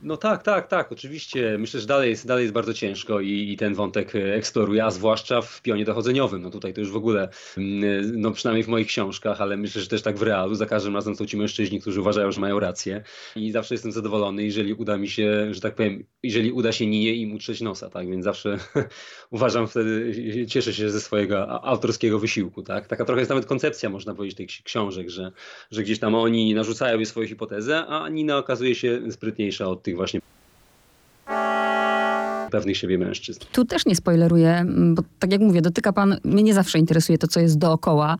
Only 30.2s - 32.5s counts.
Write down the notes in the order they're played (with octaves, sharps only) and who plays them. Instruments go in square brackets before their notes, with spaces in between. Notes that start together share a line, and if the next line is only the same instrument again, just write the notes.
[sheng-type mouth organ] A3 D4 G4 [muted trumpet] C#4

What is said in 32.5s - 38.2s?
pewnych siebie mężczyzn. Tu też nie spoileruję, bo tak jak mówię, dotyka pan, mnie nie zawsze interesuje to, co jest dookoła.